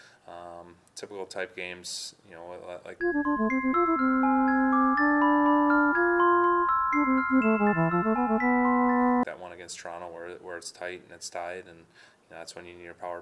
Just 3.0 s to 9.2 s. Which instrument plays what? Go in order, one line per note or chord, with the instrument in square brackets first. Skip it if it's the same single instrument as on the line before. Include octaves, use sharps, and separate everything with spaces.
[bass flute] F4 [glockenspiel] G#6
[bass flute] D4
[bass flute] D4 [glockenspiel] C6
[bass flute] A3
[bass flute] C4 [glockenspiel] C7
[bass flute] C4
[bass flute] F4 [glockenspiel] E6
[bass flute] E4
[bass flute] C4 [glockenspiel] F6
[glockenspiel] G#5
G#6
D6
[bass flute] D4 [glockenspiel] A6
[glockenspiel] B5
B5
F6
[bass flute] F4 [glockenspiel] G#6
[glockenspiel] C6
C6
E6
[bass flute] D4 [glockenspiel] C7
[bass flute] C4
[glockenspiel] F6
[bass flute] C4
[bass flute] A3 [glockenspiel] E7
[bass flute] G#3
[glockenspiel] A6
[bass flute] E3
[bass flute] F3 [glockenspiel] E6
[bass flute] A3
[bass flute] B3 [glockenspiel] G#5
[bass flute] A3
[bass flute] B3 [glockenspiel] B6
[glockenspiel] C6
A6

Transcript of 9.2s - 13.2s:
that one against Toronto, where where it's tight and it's tied, and that's when you need your power